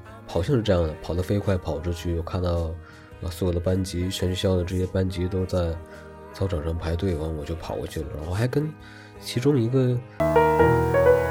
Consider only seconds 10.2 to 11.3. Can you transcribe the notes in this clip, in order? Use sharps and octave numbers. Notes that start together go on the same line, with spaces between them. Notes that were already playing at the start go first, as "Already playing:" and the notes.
Already playing: D#2 D#3 E5
A#4
E2 B2 A#4
C#5
B4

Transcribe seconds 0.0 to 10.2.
好像是这样的，跑得飞快跑出去，我看到啊所有的班级，全校的这些班级都在操场上排队，完我就跑过去了，然后还跟其中一个